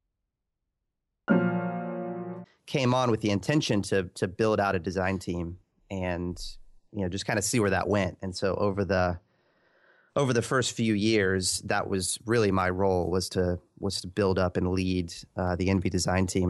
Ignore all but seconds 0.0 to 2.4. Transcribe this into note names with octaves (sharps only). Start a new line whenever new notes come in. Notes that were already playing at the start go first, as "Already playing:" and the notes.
A#2 F3 F#3 F6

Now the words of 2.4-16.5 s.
came on with the intention to to build out a design team and you know just kind of see where that went. And so over the over the first few years, that was really my role was to was to build up and lead uh, the Envy design team.